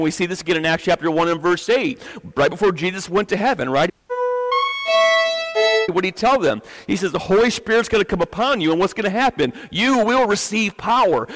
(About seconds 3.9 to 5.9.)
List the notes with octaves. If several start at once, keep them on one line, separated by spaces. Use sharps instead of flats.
B4
C#6
E5
A4 E5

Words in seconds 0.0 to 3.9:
We see this again in Acts chapter 1 and verse 8, right before Jesus went to heaven, right?